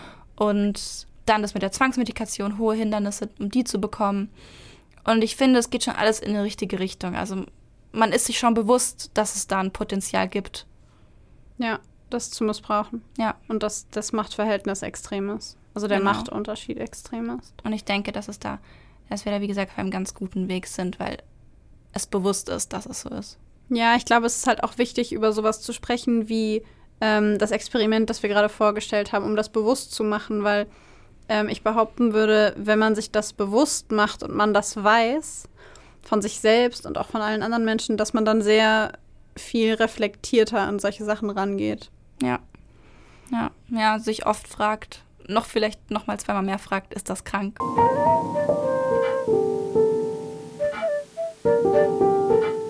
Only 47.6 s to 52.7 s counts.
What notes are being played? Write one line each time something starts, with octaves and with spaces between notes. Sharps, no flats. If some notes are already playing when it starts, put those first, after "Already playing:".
Already playing: C6
A#4 A#5
C5
D5
E5 A#5
D5
D5
C5
A#4
A4
G4
A4
D5
E5
D5
E5
A#4 D5
G4
A4 D5
G4
A4 A#4